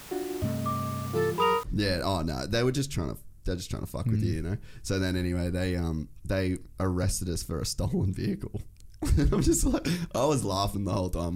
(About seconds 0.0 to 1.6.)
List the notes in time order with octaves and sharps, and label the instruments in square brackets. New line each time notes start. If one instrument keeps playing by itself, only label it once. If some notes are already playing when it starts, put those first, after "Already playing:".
[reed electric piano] D4 F4 F#4
[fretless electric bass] G2 C3 A3 [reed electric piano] D#5
[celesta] D6
[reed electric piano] E3 G3 F4 [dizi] A4
[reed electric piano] E2 F#3 G#4 [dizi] A#4 [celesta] B5 D#6 F7